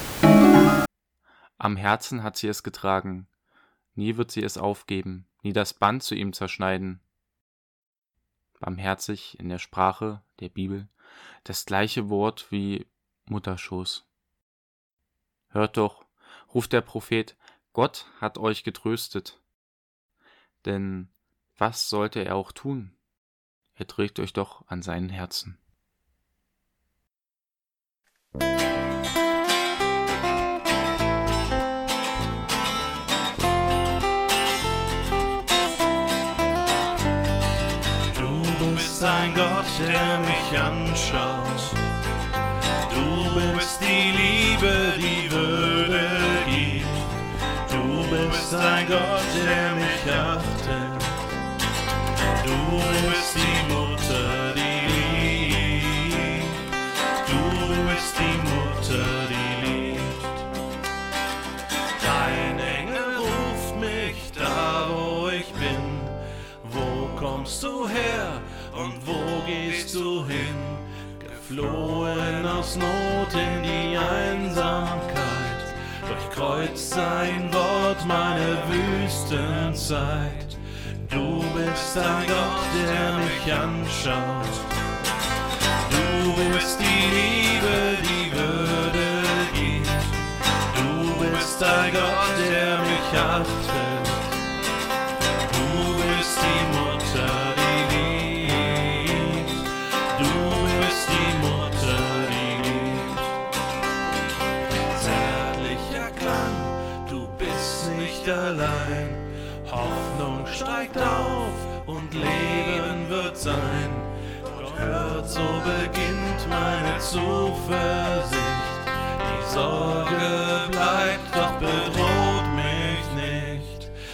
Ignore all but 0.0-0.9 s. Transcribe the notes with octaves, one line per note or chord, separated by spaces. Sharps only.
D#3 G#3 C#4 E4
D4 F#4
D3 D#3 G#5 F6
D#6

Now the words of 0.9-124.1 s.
Am Herzen hat sie es getragen, nie wird sie es aufgeben, nie das Band zu ihm zerschneiden. Barmherzig in der Sprache der Bibel das gleiche Wort wie Mutterschoß. Hört doch, ruft der Prophet, Gott hat euch getröstet. Denn was sollte er auch tun? Er trägt euch doch an seinen Herzen. Gott, der mich anschaut. Du bist die Liebe, die Würde gibt. Du bist ein Gott, der mich achtet. Du bist die Geflohen aus Not in die Einsamkeit, durchkreuzt sein Wort meine Wüstenzeit. Du bist ein Gott, der mich anschaut. Du bist die Liebe, die Würde gibt. Du bist ein Gott, der mich achtet. Du bist die Mutter, steigt auf und Leben wird sein. Gott hört, so beginnt meine Zuversicht. Die Sorge bleibt, doch bedroht mich nicht.